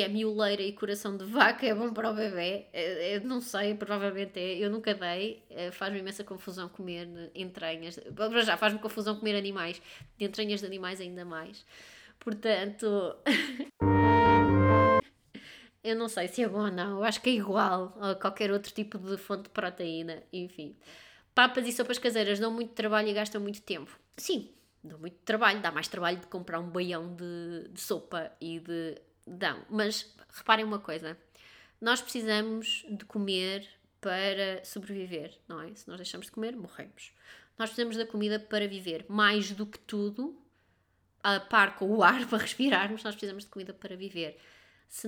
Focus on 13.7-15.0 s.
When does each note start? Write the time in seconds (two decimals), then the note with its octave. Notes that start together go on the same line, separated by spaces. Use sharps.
13.82 G2 A#4
14.03 A3
14.25 G2
14.48 G2 C5
14.70 A3